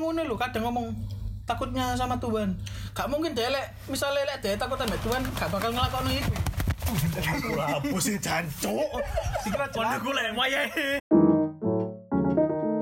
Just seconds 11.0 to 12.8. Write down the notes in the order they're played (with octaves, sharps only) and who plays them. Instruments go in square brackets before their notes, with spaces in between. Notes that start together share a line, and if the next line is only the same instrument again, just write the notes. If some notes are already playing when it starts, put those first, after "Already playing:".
[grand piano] F#2 D#3 E3 G#3 D#4
A2 F#3 A3
D#2 C#3 F#3 A3 C#4
C#4
D#3 D#4
D#3 D#4
D#3 A3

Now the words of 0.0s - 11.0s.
ngono lho kadang ngomong takutnya sama Tuhan. Gak mungkin dia lek misalnya lek dia takut sama Tuhan gak bakal ngelakoni itu. Aku hapus sih cancuk. Dikira Pondok gue lem waya